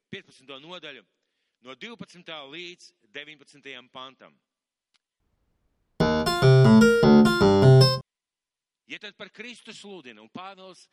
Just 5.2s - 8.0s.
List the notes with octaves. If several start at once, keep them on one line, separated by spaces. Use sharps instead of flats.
D#2
F4
C3
A2
A#4
D2
F4
G2
C3
C5